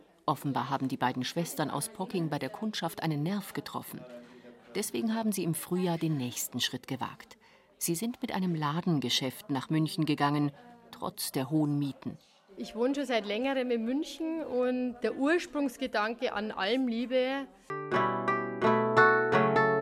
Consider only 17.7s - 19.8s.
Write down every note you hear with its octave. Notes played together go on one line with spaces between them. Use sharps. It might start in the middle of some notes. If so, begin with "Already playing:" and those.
Already playing: D3 G4
B2 G3 C#4 E4
G4
B2 A3 E4
F#4 A4
C#3 F#3 A3 C#4
A4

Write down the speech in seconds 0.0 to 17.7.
Offenbar haben die beiden Schwestern aus Pocking bei der Kundschaft einen Nerv getroffen. Deswegen haben sie im Frühjahr den nächsten Schritt gewagt. Sie sind mit einem Ladengeschäft nach München gegangen, trotz der hohen Mieten. Ich wohne schon seit längerem in München und der Ursprungsgedanke an Almliebe